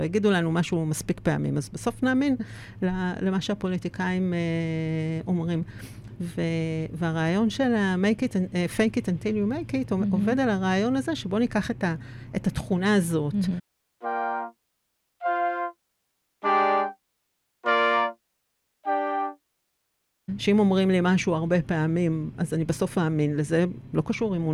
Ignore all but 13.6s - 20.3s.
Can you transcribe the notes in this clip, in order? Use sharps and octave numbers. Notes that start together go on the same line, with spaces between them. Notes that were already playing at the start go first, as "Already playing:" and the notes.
A#3 F4 A#4 D5 G5
F4 C5 F5
G#3 D4 G4 D5 G5
A#3 F4 A#4 D5
D4 G4 D5 G5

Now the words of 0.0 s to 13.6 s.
יגידו לנו משהו מספיק פעמים, אז בסוף נאמין למה שהפוליטיקאים אה, אומרים. ו- והרעיון של ה-make it, uh, fake it until you make it, mm-hmm. עובד על הרעיון הזה שבוא ניקח את, ה- את התכונה הזאת, mm-hmm.